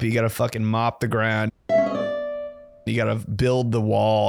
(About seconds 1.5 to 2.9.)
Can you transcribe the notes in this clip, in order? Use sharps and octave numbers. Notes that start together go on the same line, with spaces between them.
E5
C#4
D#5
D5